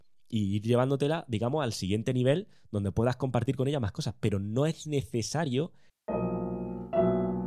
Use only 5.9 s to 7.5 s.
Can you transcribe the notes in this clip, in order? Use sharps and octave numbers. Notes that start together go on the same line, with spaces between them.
B1 A#2 F3 A#3 D#5
B1 A#2 F#3 B3 E5